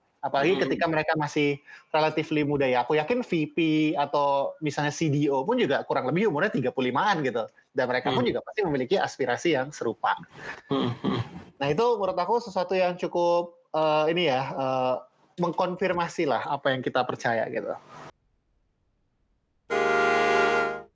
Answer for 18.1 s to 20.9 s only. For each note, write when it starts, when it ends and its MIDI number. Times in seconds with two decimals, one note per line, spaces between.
19.71 20.80 39
19.71 20.80 56
19.71 20.80 65
19.71 20.80 67
19.71 20.80 68
19.71 20.80 70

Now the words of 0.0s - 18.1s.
apalagi hmm. ketika mereka masih relatively muda ya aku yakin VP atau misalnya CDO pun juga kurang lebih umurnya 35-an gitu dan mereka hmm. pun juga pasti memiliki aspirasi yang serupa hmm. nah itu menurut aku sesuatu yang cukup uh, ini ya uh, mengkonfirmasi lah apa yang kita percaya gitu